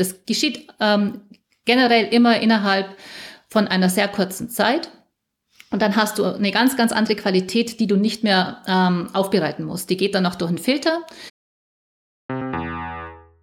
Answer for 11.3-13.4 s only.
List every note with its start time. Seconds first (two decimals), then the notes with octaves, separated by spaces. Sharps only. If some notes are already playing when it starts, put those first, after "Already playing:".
12.29 C3
12.41 C3
12.53 E2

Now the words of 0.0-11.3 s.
Das geschieht ähm, generell immer innerhalb von einer sehr kurzen Zeit. Und dann hast du eine ganz, ganz andere Qualität, die du nicht mehr ähm, aufbereiten musst. Die geht dann noch durch einen Filter,